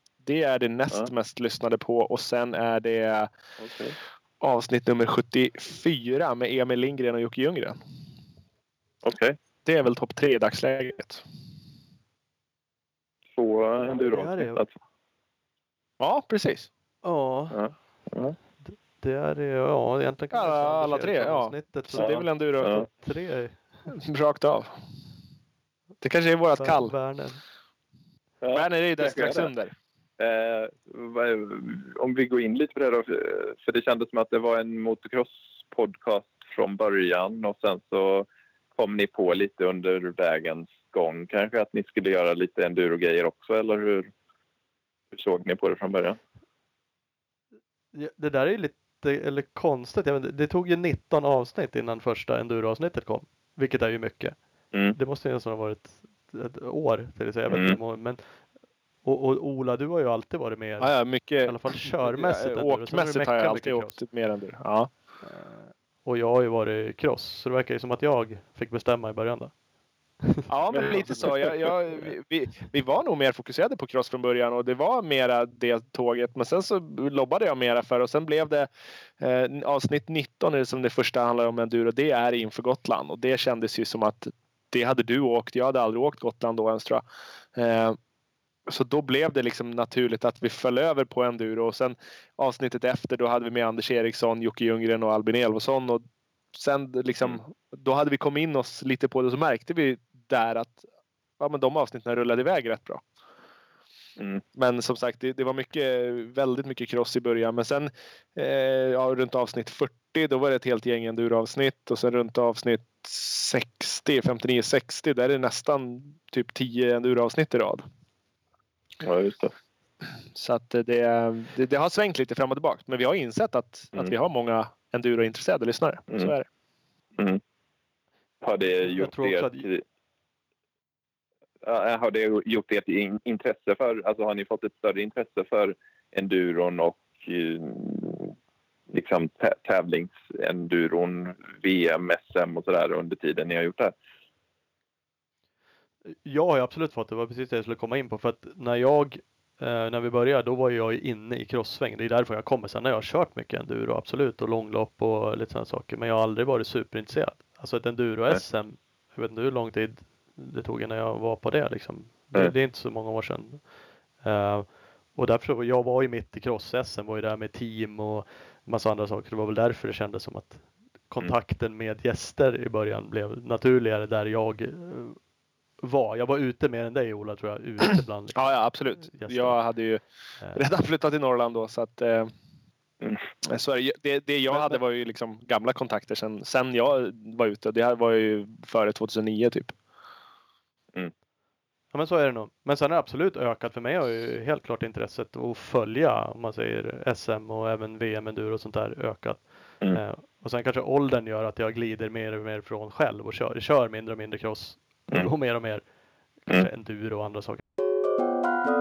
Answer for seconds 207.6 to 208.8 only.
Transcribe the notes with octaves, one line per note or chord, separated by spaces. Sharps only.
F#4 G#4 C#5
C5 C#5 D#5 D6
B3 F4 F#5 G5
F5 F#5 B5 C6 F6 F#6
B3 C4 A4 D5 D#6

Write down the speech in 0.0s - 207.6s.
Det är det näst Ja. mest lyssnade på och sen är det Okej. avsnitt nummer 74 med Emil Lindgren och Jocke Ljunggren. Okej. Det är väl topp tre i dagsläget. Två Ja, det är enduroavsnitt det. alltså. Ja, precis. Ja, Ja. Ja. det är. Ja, egentligen kan alla Anders tre, ja. avsnittet. Så Så det är väl en duro. Ja. tre. Rakt av. Det kanske är vårat kall. Werner. Ja. Werner är ju där strax det. under. Eh, om vi går in lite på det då. för- det kändes som att det var en motocross-podcast från början och sen så kom ni på lite under vägens gång kanske att ni skulle göra lite enduro-grejer också eller hur, hur såg ni på det från början? Ja, Det där är ju lite eller konstigt. Inte, det tog ju 19 avsnitt innan första enduro-avsnittet kom. Vilket är ju mycket. Mm. Det måste ju nästan ha varit ett år till det, så jag vet Mm. inte många, men och, och Ola, du har ju alltid varit med. Ja, ja, mycket. I alla fall körmässigt Ja, Åkmässigt har jag alltid cross. åkt mer än du. Ja. Och jag har ju varit cross. Så det verkar ju som att jag fick bestämma i början då. Ja, men lite så. Jag, jag, vi, vi var nog mer fokuserade på cross från början och det var mera det tåget. Men sen så lobbade jag mera för och sen blev det eh, avsnitt 19 är det som det första handlar om enduro. Det är inför Gotland och det kändes ju som att det hade du åkt. Jag hade aldrig åkt Gotland då ens tror jag. Eh, så då blev det liksom naturligt att vi föll över på enduro och sen avsnittet efter då hade vi med Anders Eriksson, Jocke Ljunggren och Albin Elfsson och sen liksom då hade vi kommit in oss lite på det så märkte vi där att ja, men de avsnitten rullade iväg rätt bra. Mm. Men som sagt, det, det, var mycket, väldigt mycket cross i början. Men sen eh, ja, runt avsnitt 40 då var det ett helt gäng enduro-avsnitt. Och sen runt avsnitt 60, 59-60 där är det nästan typ 10 enduro-avsnitt i rad. Ja, just det. Så att det, det, det, har svängt lite fram och tillbaka. Men vi har insett att, Mm. att vi har många enduro-intresserade lyssnare. Så Mm. är det. Mm. Har det gjort tror också ert... Eh, har det gjort ert intresse för... Alltså har ni fått ett större intresse för enduron och eh, liksom tävlingsenduron, VM, SM och sådär under tiden ni har gjort det här? Jag har absolut fått det. Var precis det jag skulle komma in på. För att när jag eh, när vi började då var jag inne i crosssväng. Det är därför jag kommer. Sen har jag kört mycket enduro absolut och långlopp och lite sådana saker. Men jag har aldrig varit superintresserad. Alltså ett enduro-SM. Jag vet inte hur lång tid det tog innan jag var på det liksom. Det, Nej. det är inte så många år sedan. Eh, och därför, jag var ju mitt i cross-SM. Var ju där med team och massa andra saker. Det var väl därför det kändes som att kontakten med gäster i början blev naturligare där jag eh, var. Jag var ute mer än dig Ola tror jag. Ute bland liksom. Ja, ja absolut. Gäster. Jag hade ju Eh, redan flyttat till Norrland då så att eh, Mm. så är det, det, det jag Men- hade var ju liksom gamla kontakter sen, sen jag var ute. Det här var ju före 2009 typ. Ja men så är det nog. Men sen har det absolut ökat. För mig har ju helt klart intresset att följa om man säger SM och även VM enduro och sånt där ökat. Mm. Eh, och sen kanske åldern gör att jag glider mer och mer från själv och kör, kör mindre och mindre cross. Mm. Och mer och mer kanske Mm. enduro och andra saker.